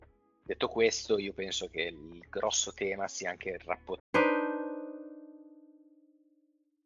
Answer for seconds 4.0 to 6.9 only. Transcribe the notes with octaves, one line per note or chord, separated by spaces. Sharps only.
D4 D#4 B4 C5